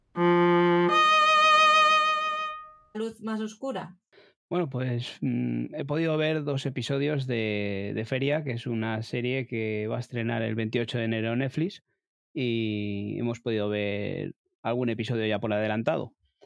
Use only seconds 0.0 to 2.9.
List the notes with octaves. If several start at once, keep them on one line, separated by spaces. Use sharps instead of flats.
F3
D#5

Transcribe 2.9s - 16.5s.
luz más oscura? Bueno, pues mm, he podido ver dos episodios de, de, Feria, que es una serie que va a estrenar el 28 de enero en Netflix y hemos podido ver algún episodio ya por adelantado.